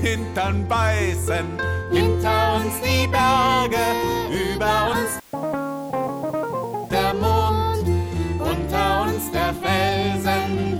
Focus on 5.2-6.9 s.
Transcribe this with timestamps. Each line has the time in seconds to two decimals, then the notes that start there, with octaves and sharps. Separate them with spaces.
5.33 D#3 A#3 C#4
5.43 D#4
5.53 C#4
5.93 C#3 F3 A#3 C4
6.09 C#4
6.23 D#4
6.33 D#4
6.43 A#4
6.53 A#2 F#3 A#3 C5
6.64 A#4
6.74 G#4